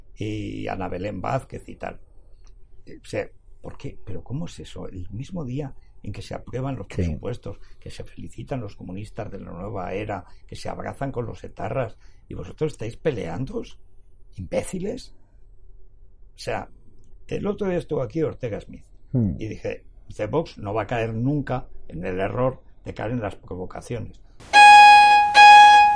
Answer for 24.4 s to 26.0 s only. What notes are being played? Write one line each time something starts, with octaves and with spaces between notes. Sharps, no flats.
G#5
G#5